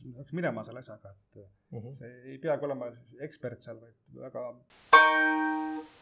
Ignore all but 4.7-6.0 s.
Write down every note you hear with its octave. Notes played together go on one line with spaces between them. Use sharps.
D#4 A#4 G5 C#6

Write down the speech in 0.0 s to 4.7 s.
saaks minema selle asjaga, et mm -hmm. see ei peagi olema ekspert seal, vaid väga